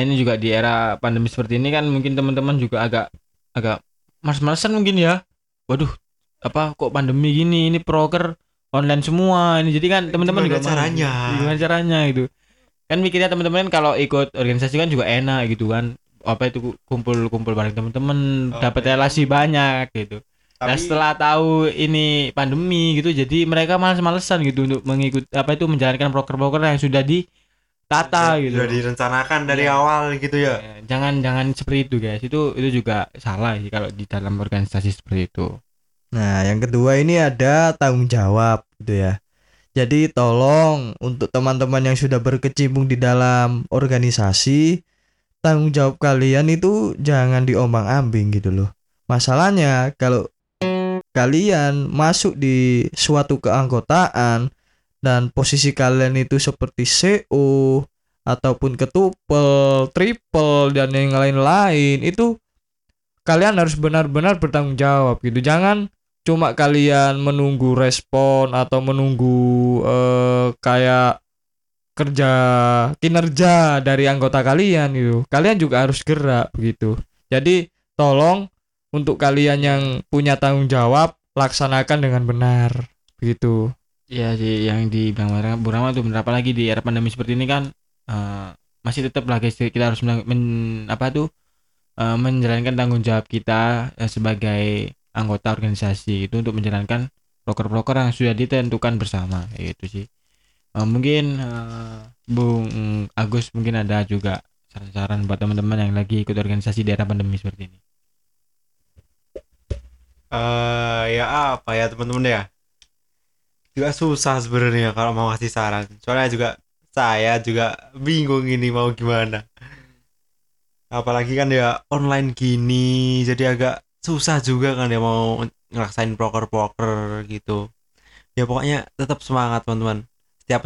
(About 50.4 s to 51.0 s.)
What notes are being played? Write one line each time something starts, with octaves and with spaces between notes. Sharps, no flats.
F#3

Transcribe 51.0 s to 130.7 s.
kalian masuk di suatu keanggotaan dan posisi kalian itu seperti CO ataupun ketupel, triple dan yang lain-lain itu kalian harus benar-benar bertanggung jawab gitu. Jangan cuma kalian menunggu respon atau menunggu eh, kayak kerja kinerja dari anggota kalian gitu. Kalian juga harus gerak begitu. Jadi tolong untuk kalian yang punya tanggung jawab laksanakan dengan benar begitu. Iya sih yang di Bang Rama- Bung Rama tuh bener apalagi di era pandemi seperti ini kan eh, masih tetap lah guys kita harus men, men- apa tuh eh, menjalankan tanggung jawab kita eh, sebagai anggota organisasi itu untuk menjalankan proker-proker yang sudah ditentukan bersama itu sih. Eh, mungkin eh, Bung Agus mungkin ada juga saran-saran buat teman-teman yang lagi ikut organisasi di era pandemi seperti ini. eh ya apa ya teman-teman ya? Juga susah sebenarnya kalau mau kasih saran. Soalnya juga saya juga bingung ini mau gimana. Apalagi kan ya online gini jadi agak susah juga kan ya mau ngerasain proker-proker gitu. Ya pokoknya tetap semangat teman-teman setiap